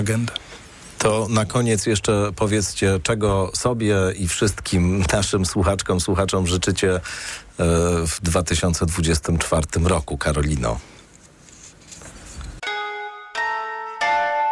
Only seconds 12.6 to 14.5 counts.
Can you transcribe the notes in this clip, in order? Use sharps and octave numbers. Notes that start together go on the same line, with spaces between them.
G#4 F#5
A3 A#5
D5 F5 F#5 A5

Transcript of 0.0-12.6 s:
agendę. To na koniec jeszcze powiedzcie, czego sobie i wszystkim naszym słuchaczkom, słuchaczom życzycie e, w 2024 roku, Karolino.